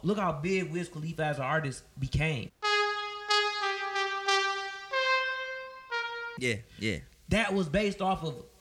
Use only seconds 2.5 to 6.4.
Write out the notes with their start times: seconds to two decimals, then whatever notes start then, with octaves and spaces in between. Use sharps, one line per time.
2.63 G#4
3.29 G#4
3.62 G4
3.94 G4
4.27 G4
4.93 C5
5.91 A#4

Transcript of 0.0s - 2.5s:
Look how big Wiz Khalifa as an artist became.